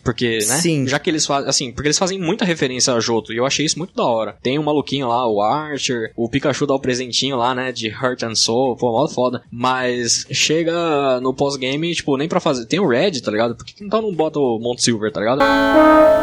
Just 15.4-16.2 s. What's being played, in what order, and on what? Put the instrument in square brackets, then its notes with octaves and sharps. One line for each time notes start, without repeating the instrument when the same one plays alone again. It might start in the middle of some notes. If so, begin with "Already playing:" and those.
Already playing: [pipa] A3 C#4
[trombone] D#4